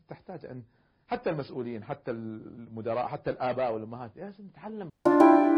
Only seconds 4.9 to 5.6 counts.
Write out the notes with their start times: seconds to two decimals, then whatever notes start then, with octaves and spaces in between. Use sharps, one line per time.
5.05 D4 F4
5.20 E4 G4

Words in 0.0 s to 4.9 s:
تحتاج أن حتى المسؤولين حتى المدراء حتى الآباء والأمهات لازم نتعلم